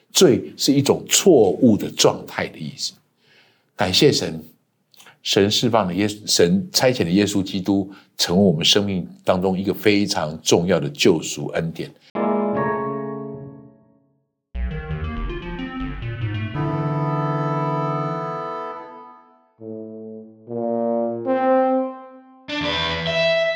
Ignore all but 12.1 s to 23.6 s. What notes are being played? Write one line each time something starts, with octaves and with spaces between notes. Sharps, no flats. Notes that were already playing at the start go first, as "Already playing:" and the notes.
G#3 A#3 E4 F4 D5
C#3 A3 C#5 A#5
B1
D#3
D#2
A#3
F1
F4
F3
C4
G1
A#2
G#2
A3
D3 E3 B3 E4 A4
A2
A#2
C4
D4
E2 B4
E5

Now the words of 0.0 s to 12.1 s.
罪是一种错误的状态的意思。感谢神，神释放的耶，神差遣的耶稣基督，成为我们生命当中一个非常重要的救赎恩典，